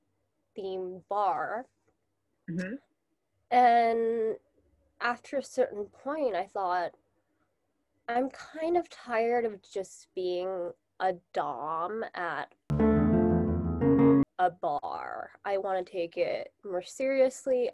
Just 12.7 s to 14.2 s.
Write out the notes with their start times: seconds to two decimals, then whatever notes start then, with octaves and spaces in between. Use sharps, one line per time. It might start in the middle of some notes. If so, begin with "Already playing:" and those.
Already playing: D2
12.79 D3 A3
12.96 E2
13.13 F3
13.30 E2
13.48 E2
13.64 E2
13.81 C#3 A#3
13.99 C#3 A#3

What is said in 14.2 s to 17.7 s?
a bar. I want to take it more seriously.